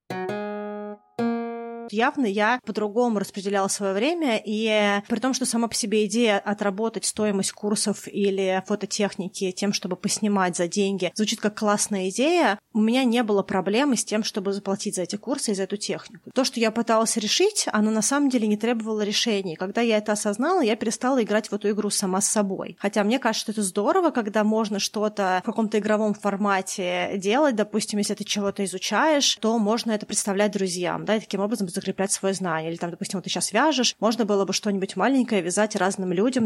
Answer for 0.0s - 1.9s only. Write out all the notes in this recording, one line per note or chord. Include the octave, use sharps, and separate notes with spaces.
F#3
G#3
A#3